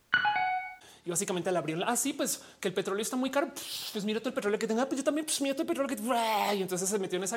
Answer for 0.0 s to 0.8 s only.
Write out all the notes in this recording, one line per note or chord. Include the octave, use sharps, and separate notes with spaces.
F#6
G#5
F#5